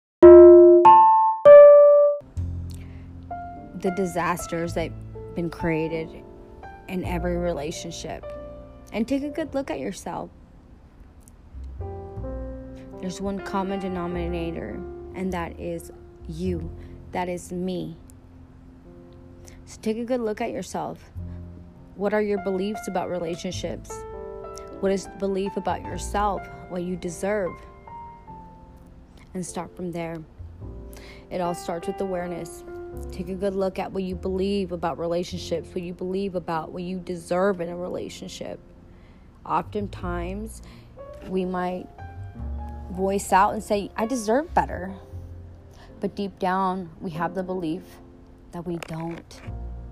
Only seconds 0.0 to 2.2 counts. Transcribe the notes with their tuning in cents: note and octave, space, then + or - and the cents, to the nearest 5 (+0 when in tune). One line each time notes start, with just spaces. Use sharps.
F4 +0 D#5 +0
A5 +10 C6 +40
D5 -20 D6 +0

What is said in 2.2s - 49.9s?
the disasters that've been created in every relationship. And take a good look at yourself. There's one common denominator, and that is you. That is me. So take a good look at yourself. What are your beliefs about relationships? What is the belief about yourself, what you deserve? And start from there. It all starts with awareness. Take a good look at what you believe about relationships, what you believe about what you deserve in a relationship. Oftentimes, we might voice out and say, I deserve better. But deep down, we have the belief that we don't.